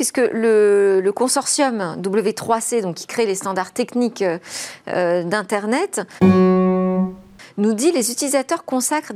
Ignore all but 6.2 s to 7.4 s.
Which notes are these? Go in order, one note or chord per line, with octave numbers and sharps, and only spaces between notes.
F#3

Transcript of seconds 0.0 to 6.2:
puisque le, consortium W3C, donc, qui crée les standards techniques euh, d'Internet,